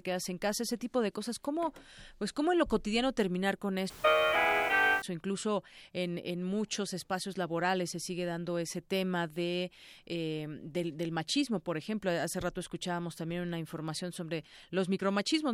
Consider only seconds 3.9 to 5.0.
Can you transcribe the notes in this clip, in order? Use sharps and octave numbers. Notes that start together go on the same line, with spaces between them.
A#2 A#4 C#5 D#5
F2 G#3 B3 E4 G#4
D3 A3 B3 G4